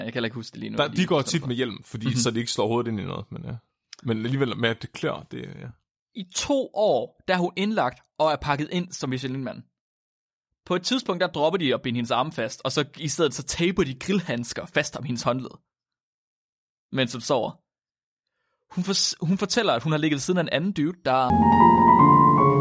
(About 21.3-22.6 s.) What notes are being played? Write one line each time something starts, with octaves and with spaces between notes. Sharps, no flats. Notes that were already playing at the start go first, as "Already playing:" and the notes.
Already playing: F1 D#2 G#5
A#5
A#5
F3 B5
A#5
B5
D3 C6
C#3 C#6